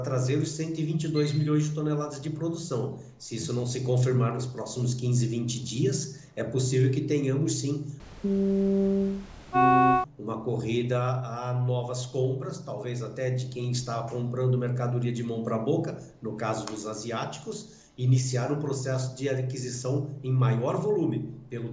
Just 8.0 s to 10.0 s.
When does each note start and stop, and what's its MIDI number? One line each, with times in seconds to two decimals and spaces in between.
8.25 9.22 55
9.54 9.92 48
9.54 10.01 66